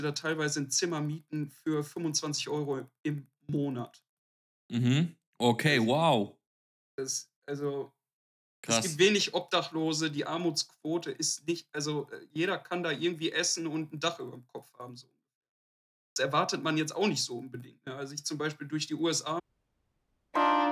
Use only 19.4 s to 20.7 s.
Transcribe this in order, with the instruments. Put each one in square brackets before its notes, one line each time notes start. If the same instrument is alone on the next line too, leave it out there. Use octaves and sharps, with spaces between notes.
[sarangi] D4 [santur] D#4 F4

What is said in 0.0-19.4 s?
dir da teilweise ein Zimmer mieten für 25 Euro im Monat. Mhm. Okay, wow. Das, also, Krass. es gibt wenig Obdachlose, die Armutsquote ist nicht, also äh, jeder kann da irgendwie essen und ein Dach über dem Kopf haben. So. Das erwartet man jetzt auch nicht so unbedingt. Ne? Als ich zum Beispiel durch die USA